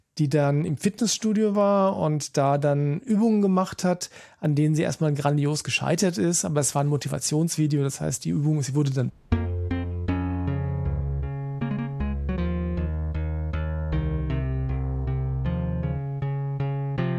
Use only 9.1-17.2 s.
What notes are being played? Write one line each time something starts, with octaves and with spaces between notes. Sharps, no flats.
F2 A#3
F2 C4
F2 C#4
C#3
C#2
C#3
C#3 A#3
G#3
A#3
C#2 G#3
F#3
D#2 F3
D#2
D#2
D#2
C2 D#3
C3
C2
C3
D#2 F3
C#3
C#3
C#3
C3 F3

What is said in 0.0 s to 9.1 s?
die dann im Fitnessstudio war und da dann Übungen gemacht hat, an denen sie erstmal grandios gescheitert ist, aber es war ein Motivationsvideo, das heißt, die Übung, sie wurde dann